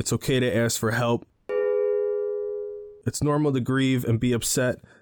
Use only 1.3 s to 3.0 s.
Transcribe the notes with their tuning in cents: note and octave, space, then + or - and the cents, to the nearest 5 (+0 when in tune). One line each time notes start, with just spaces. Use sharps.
G#4 +0 B4 +20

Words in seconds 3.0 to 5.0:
It's normal to grieve and be upset,